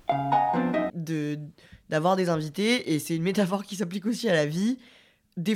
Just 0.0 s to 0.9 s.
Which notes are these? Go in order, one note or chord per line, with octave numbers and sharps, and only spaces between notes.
C#3 F5
D#5 F#5 G#5 A#5
F3 B3 C4 D4
F#2 D#4 D#5 E5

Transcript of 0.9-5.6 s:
de d'avoir des invités et c'est une métaphore qui s'applique aussi à la vie. Des